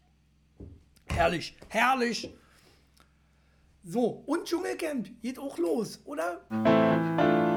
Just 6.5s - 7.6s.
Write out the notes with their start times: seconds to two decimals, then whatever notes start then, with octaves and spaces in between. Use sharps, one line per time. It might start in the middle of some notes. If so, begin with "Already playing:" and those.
Already playing: A2
6.65 E3 A3 C4 E4
6.91 E3
7.18 A3 D4 F4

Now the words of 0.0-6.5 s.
Herrlich, herrlich. So, und Dschungelcamp geht auch los, oder?